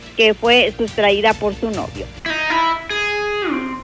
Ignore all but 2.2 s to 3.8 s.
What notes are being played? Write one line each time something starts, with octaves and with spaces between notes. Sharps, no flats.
E4
D#4
E4
G#4
C4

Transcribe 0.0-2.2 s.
que fue sustraída por su novio.